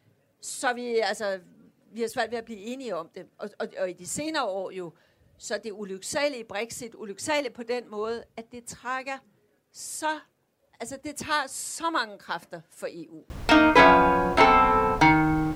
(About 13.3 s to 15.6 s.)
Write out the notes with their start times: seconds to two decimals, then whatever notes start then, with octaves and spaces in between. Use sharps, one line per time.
13.49 A#3 D#4
13.75 F#2 F3 C#4 B4
14.37 F#2 B2 C4 A4
15.01 D#3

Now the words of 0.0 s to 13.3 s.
så er vi, altså, vi har svært ved at blive enige om det. Og, og, og i de senere år jo, så er det ulyksalige Brexit, ulyksaligt på den måde, at det trækker så, altså det tager så mange kræfter for EU.